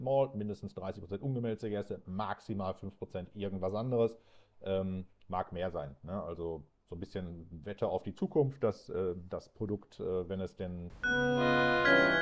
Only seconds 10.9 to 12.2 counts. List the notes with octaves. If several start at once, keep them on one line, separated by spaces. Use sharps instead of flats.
C#3 B3 F#6
F4 D#5
G2 E3 C#4 F6 G#6 B6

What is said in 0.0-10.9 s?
Malt, mindestens 30% ungemälzte Gerste, maximal 5% irgendwas anderes. Ähm, mag mehr sein. Ne? Also so ein bisschen Wette auf die Zukunft, dass äh, das Produkt, äh, wenn es denn